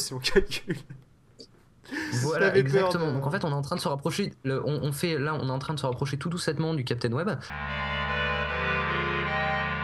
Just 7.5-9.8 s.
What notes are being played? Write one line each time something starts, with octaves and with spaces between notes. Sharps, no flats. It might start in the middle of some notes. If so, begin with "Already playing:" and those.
Already playing: D2 D3 G#3
D5 F5
B4 D5
D#2 D3 F3 G#3 G4 B4
F4 G#4
D#5 G5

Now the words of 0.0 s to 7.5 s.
si on calcule. Voilà, exactement. Donc en fait, on est en train de se rapprocher. on, fait là, on est en train de se rapprocher tout doucement du Captain Web.